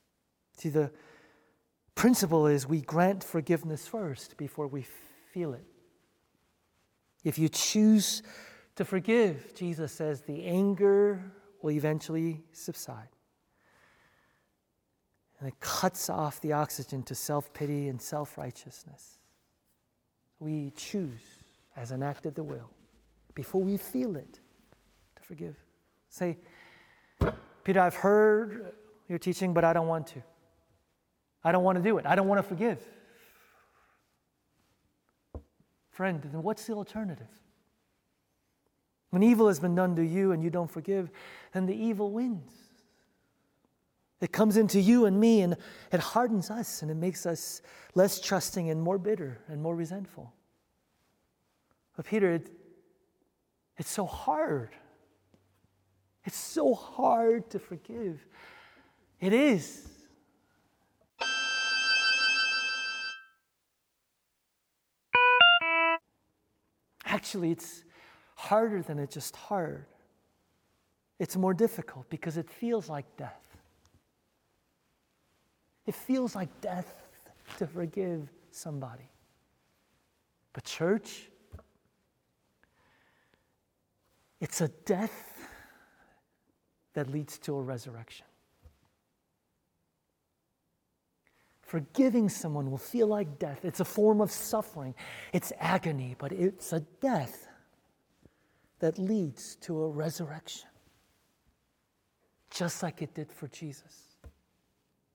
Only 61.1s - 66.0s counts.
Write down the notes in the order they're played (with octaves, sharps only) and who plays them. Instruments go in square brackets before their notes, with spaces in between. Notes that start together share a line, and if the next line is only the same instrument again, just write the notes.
[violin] E6 G6
[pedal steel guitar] B4
F5
E4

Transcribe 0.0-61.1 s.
See, the principle is we grant forgiveness first before we feel it. If you choose to forgive, Jesus says, the anger will eventually subside. And it cuts off the oxygen to self pity and self righteousness. We choose, as an act of the will, before we feel it, to forgive. Say, Peter, I've heard your teaching, but I don't want to. I don't want to do it. I don't want to forgive. Friend, then what's the alternative? When evil has been done to you and you don't forgive, then the evil wins. It comes into you and me and it hardens us and it makes us less trusting and more bitter and more resentful. But Peter, it, it's so hard. It's so hard to forgive. It is.